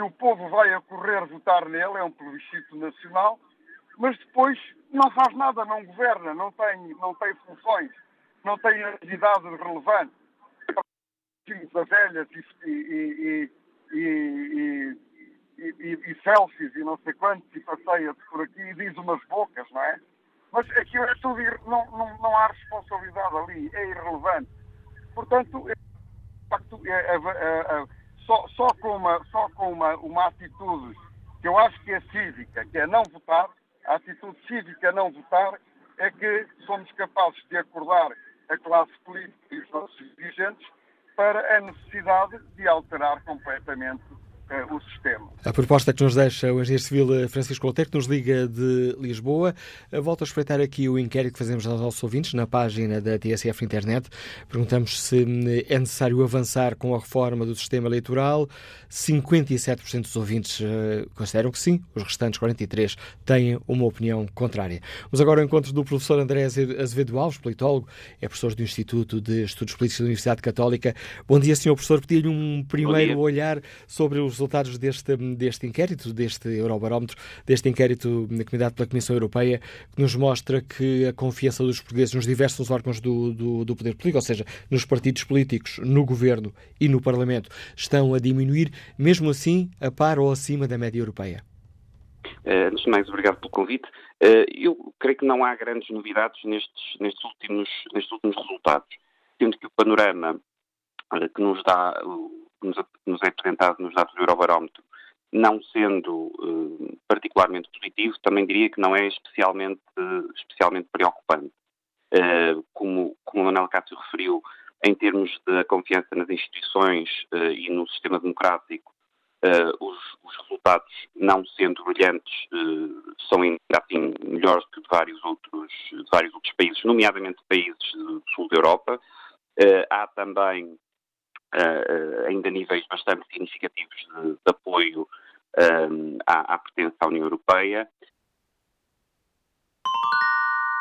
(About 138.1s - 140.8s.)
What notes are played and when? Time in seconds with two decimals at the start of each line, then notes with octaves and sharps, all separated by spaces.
139.85 C6
139.94 A#5
140.03 D6
140.12 F#6
140.21 A#6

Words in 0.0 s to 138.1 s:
o povo vai a correr votar nele, é um plebiscito nacional, mas depois não faz nada, não governa, não tem, não tem funções, não tem atividades relevantes. Das velhas e, e, e, e e, e, e e não sei quantos e passeia-se por aqui e diz umas bocas, não é? Mas aquilo é tudo, não, não, não há responsabilidade ali, é irrelevante. Portanto, é, é, é, só, só, com, uma, só com uma, uma atitude que eu acho que é cívica, que é não votar, a atitude cívica não votar, é que somos capazes de acordar a classe política e os nossos dirigentes para a necessidade de alterar completamente o sistema. A proposta que nos deixa o engenheiro civil Francisco Loteiro, que nos liga de Lisboa, volto a espreitar aqui o inquérito que fazemos aos nossos ouvintes na página da TSF Internet. Perguntamos se é necessário avançar com a reforma do sistema eleitoral. 57% dos ouvintes consideram que sim, os restantes 43% têm uma opinião contrária. Vamos agora ao encontro do professor André Azevedo Alves, politólogo, é professor do Instituto de Estudos Políticos da Universidade Católica. Bom dia, senhor professor. Pedi-lhe um primeiro olhar sobre os resultados deste, deste inquérito, deste Eurobarómetro, deste inquérito comunidade pela Comissão Europeia, que nos mostra que a confiança dos portugueses nos diversos órgãos do, do, do poder político, ou seja, nos partidos políticos, no governo e no Parlamento, estão a diminuir, mesmo assim, a par ou acima da média europeia. Uh, antes de mais, obrigado pelo convite. Uh, eu creio que não há grandes novidades nestes, nestes, últimos, nestes últimos resultados, sendo que o panorama uh, que nos dá, que nos, nos, é apresentado nos dados do Eurobarómetro, não sendo particularmente positivo, também diria que não é especialmente, especialmente preocupante. como, como o Manuel Cássio referiu, em termos da confiança nas instituições e no sistema democrático, os, os, resultados, não sendo brilhantes, são ainda assim melhores que de vários outros, de vários outros países, nomeadamente países do sul da Europa. Há também ainda níveis bastante significativos de, de apoio à, à pertença à União Europeia.